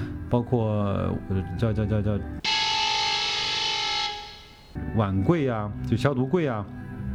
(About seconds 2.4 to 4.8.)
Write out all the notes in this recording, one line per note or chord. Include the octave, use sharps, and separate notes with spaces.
G#4 A4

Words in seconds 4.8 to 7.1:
碗柜啊，就消毒柜啊，